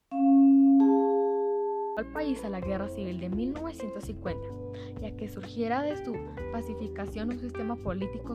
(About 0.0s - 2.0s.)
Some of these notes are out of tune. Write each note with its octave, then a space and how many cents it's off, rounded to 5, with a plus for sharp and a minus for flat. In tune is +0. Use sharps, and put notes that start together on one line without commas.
C#4 -20 F5 +0
G#4 -25 A5 +0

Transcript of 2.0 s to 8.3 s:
al país a la guerra civil de 1950, ya que surgiera de su pacificación un sistema político